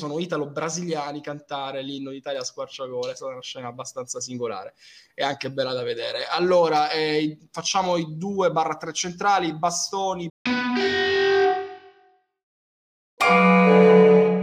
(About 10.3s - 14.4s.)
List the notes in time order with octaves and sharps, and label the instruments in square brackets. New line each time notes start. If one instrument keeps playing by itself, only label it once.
[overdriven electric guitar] B3
G4 F#5
[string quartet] F#3 G#3 [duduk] B4 [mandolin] F5 G#5 D6
[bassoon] D3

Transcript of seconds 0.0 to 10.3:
sono italo-brasiliani, cantare l'inno d'Italia a squarciagola. È stata una scena abbastanza singolare e anche bella da vedere. Allora, eh, facciamo i 2-3 centrali, Bastoni,